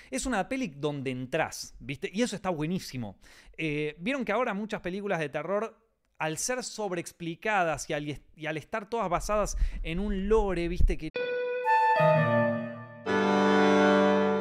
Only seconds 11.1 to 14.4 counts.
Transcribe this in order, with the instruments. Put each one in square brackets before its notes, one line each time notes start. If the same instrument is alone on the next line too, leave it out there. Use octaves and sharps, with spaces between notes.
[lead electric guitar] B4
[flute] A5
[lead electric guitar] D#3 E5 [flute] D#5
[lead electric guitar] A#2 [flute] D5
[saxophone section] G2 B2 D3 G3 A4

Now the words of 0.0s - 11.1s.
Es una peli donde entras, ¿viste? Y eso está buenísimo. Eh, vieron que ahora muchas películas de terror al ser sobreexplicadas y al, y al, estar todas basadas en un lore, viste que